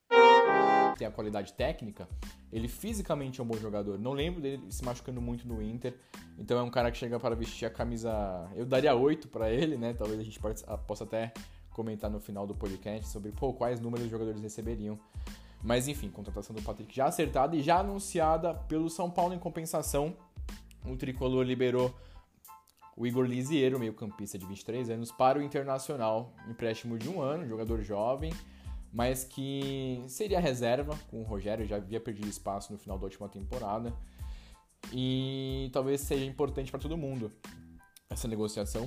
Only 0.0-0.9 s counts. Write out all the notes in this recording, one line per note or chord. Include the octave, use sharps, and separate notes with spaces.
B3 C4 G4 A#4
C#3 E3 G#3 G4